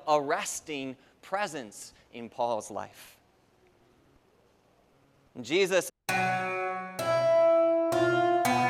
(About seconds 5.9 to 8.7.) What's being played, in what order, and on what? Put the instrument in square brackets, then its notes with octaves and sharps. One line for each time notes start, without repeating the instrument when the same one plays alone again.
[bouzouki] F#3
E4
F4
B3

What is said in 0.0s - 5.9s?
arresting presence in Paul's life. And Jesus,